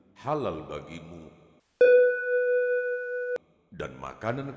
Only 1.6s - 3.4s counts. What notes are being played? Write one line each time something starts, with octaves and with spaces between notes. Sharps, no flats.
B4